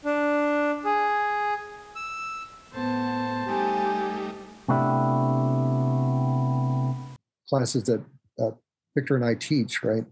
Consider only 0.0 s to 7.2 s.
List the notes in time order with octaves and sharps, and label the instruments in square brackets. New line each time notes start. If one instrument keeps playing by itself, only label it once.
[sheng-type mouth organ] D4
G#4
E6
[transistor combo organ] A2 [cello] B3 [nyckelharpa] C5 A5
[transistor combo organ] G3 A3 D#4 [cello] G4 [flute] G#5
[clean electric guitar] C3 A3 B3 D4 E4 G4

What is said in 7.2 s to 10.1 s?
classes that uh, Victor and I teach, right?